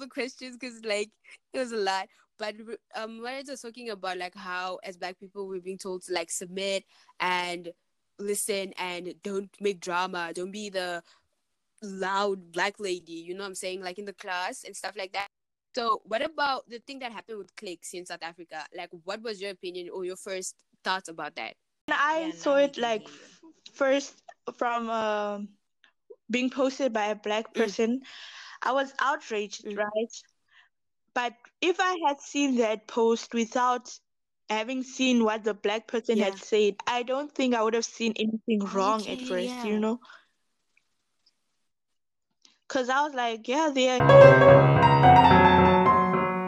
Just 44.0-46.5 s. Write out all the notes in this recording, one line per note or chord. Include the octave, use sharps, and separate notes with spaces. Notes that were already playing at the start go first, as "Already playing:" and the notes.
Already playing: C#2
C#5
C3 C5
C#5
C#2
C#2
A#5
F2 F#5
A#5
A5
F#3
A5
F#3
A5
F#3 C6
F#3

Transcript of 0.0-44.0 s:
the questions because like it was a lot. But um, when I was talking about like how as Black people we're being told to like submit and listen and don't make drama, don't be the loud black lady. You know what I'm saying, like in the class and stuff like that. So, what about the thing that happened with Clicks in South Africa? Like, what was your opinion or your first thoughts about that? And I Yeah, saw it like hear you. f- first from um being posted by a black Mm. person. I was outraged, Mm. right? But if I had seen that post without having seen what the black person Yeah. had said, I don't think I would have seen anything wrong at first, yeah. you know? Because I was like, yeah, their